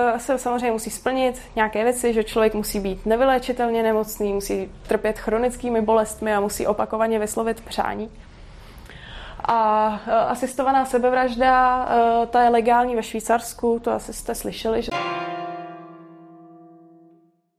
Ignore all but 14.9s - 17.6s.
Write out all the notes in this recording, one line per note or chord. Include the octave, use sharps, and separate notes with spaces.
E3 F3 G3 F4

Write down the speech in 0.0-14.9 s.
se samozřejmě musí splnit nějaké věci, že člověk musí být nevyléčitelně nemocný, musí trpět chronickými bolestmi a musí opakovaně vyslovit přání. A uh, asistovaná sebevražda, uh, ta je legální ve Švýcarsku, to asi jste slyšeli, že